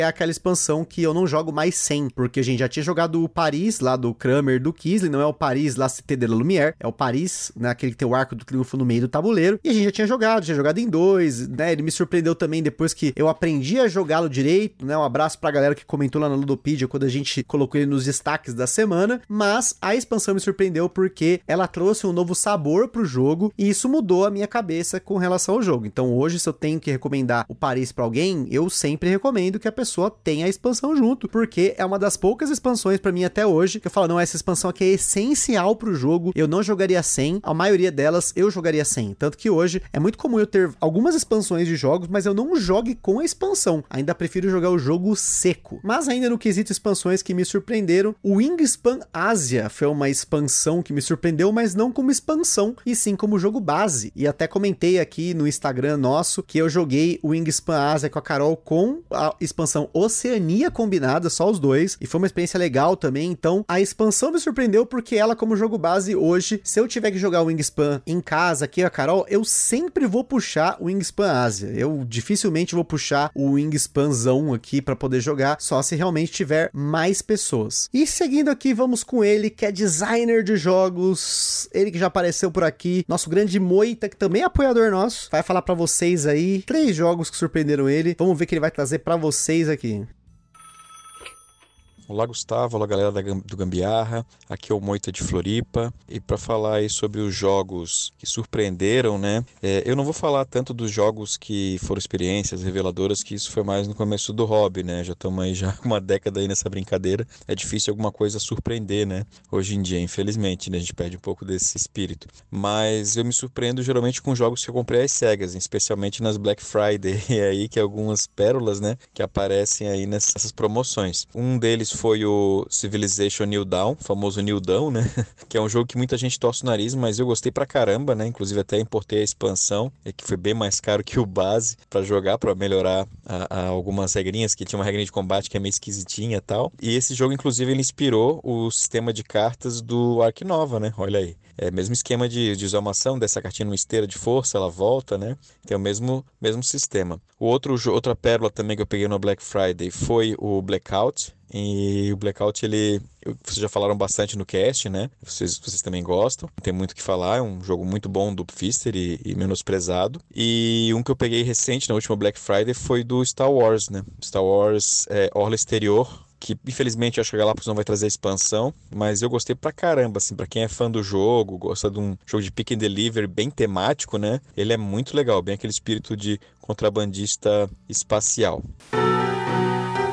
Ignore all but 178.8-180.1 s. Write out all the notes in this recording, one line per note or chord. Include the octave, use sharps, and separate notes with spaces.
B2 F#3 A4
G4
B2 F#3
G4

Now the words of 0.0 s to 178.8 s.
aquela expansão que eu não jogo mais sem, porque a gente já tinha jogado o Paris lá do Kramer do Kisley, não é o Paris La Cité de la Lumière, é o Paris, né, aquele que tem o arco do triunfo no meio do tabuleiro, e a gente já tinha jogado, tinha jogado em dois, né, ele me surpreendeu também depois que eu aprendi a jogá-lo direito, né, um abraço pra galera que comentou lá na Ludopedia quando a gente colocou ele nos destaques da semana, mas a expansão me surpreendeu porque ela trouxe um novo sabor pro jogo e isso mudou a minha cabeça com relação ao jogo. Então hoje se eu tenho que recomendar o Paris para alguém, eu sempre recomendo que a pessoa tenha a expansão junto, porque é uma das poucas expansões para mim até hoje que eu falo, não, essa expansão aqui é essencial pro jogo, eu não jogaria sem, a maioria delas eu jogaria sem. Tanto que hoje é muito comum eu ter algumas expansões de jogos, mas eu não jogue com a expansão. Ainda prefiro jogar o jogo seco. Mas ainda no quesito expansões que me surpreenderam, o Wingspan Asia foi uma expansão que me surpreendeu, mas não como expansão, e sim como jogo base. E até comentei aqui no Instagram nosso que eu joguei o Wingspan Asia com a Carol com a expansão Oceania combinada, só os dois, e foi uma experiência legal também. Então, a expansão me surpreendeu porque ela como jogo base hoje, se eu tiver que jogar o Wingspan em casa aqui a Carol, eu sempre vou puxar o Wingspan Asia. Eu dificilmente vou puxar o Wingspanzão aqui para poder jogar, só se realmente tiver mais pessoas. E seguindo aqui, vamos com ele, que é designer de jogos, ele que já apareceu por aqui, nosso grande Moita, que também é apoiador nosso, vai falar para vocês aí três jogos que surpreenderam ele. Vamos ver o que ele vai trazer para vocês aqui. Olá Gustavo, olá galera do Gambiarra, aqui é o Moita de Floripa e para falar aí sobre os jogos que surpreenderam, né? É, eu não vou falar tanto dos jogos que foram experiências reveladoras, que isso foi mais no começo do hobby, né? Já estamos aí já uma década aí nessa brincadeira, é difícil alguma coisa surpreender, né? Hoje em dia, infelizmente, né? A gente perde um pouco desse espírito. Mas eu me surpreendo geralmente com jogos que eu comprei às cegas, especialmente nas Black Friday, e aí que algumas pérolas, né? Que aparecem aí nessas promoções. Um deles foi o Civilization New Dawn, famoso New Dawn, né? que é um jogo que muita gente torce o nariz, mas eu gostei pra caramba, né? Inclusive até importei a expansão, é que foi bem mais caro que o base para jogar, para melhorar a, a algumas regrinhas, que tinha uma regrinha de combate que é meio esquisitinha e tal. E esse jogo, inclusive, ele inspirou o sistema de cartas do Ark Nova, né? Olha aí. É mesmo esquema de, de isomação dessa cartinha numa esteira de força, ela volta, né? Tem o mesmo, mesmo sistema. O outro, outra pérola também que eu peguei no Black Friday foi o Blackout, e o Blackout, ele. Vocês já falaram bastante no cast, né? Vocês, vocês também gostam. Tem muito o que falar. É um jogo muito bom do Pfister e, e, menosprezado. E um que eu peguei recente na última Black Friday foi do Star Wars, né? Star Wars é, Orla Exterior. Que infelizmente eu acho que a Galápagos não vai trazer expansão, mas eu gostei pra caramba, assim, pra quem é fã do jogo, gosta de um jogo de pick and delivery bem temático, né? Ele é muito legal, bem aquele espírito de contrabandista espacial.